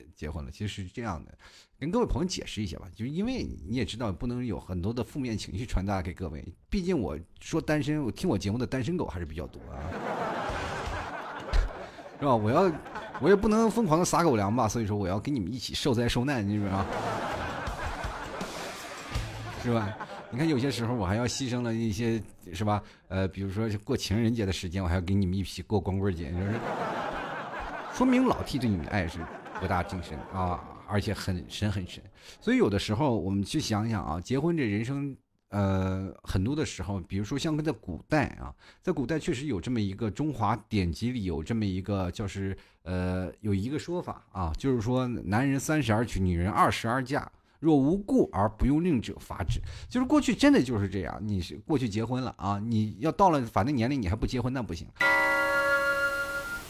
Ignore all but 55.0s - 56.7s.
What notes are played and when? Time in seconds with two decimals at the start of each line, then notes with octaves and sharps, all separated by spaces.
55.01 D#4 G4 C#5 B5 F6 B6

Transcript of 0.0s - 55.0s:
结婚了。其实是这样的，跟各位朋友解释一下吧，就是因为你也知道不能有很多的负面情绪传达给各位，毕竟我说单身，我听我节目的单身狗还是比较多啊，是吧？我要我也不能疯狂的撒狗粮吧，所以说我要跟你们一起受灾受难，你知道吗？是吧？你看有些时候我还要牺牲了一些，是吧？呃，比如说过情人节的时间，我还要给你们一起过光棍节，就是 说明老 T 对你的爱是 博大精深啊，而且很深很深。所以有的时候我们去想想啊，结婚这人生，呃，很多的时候，比如说像在古代啊，在古代确实有这么一个中华典籍里有这么一个，就是呃，有一个说法啊，就是说男人三十而娶，女人二十而嫁。若无故而不用令者罚之，就是过去真的就是这样。你是过去结婚了啊，你要到了法定年龄你还不结婚那不行。